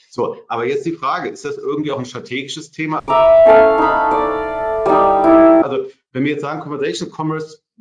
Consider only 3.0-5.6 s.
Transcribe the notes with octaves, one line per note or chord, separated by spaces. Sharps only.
E5 A#5 B5 D6
C#4 A4 C#5 F5
D#4 B5
D5
G3 D#4
E4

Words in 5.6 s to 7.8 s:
Also, wenn wir jetzt sagen, Conversation Commerce